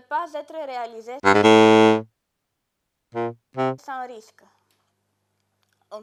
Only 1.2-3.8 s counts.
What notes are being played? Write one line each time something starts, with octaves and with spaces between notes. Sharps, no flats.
G2
G#2
A2
A#2
C3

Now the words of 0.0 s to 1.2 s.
pas être réalisée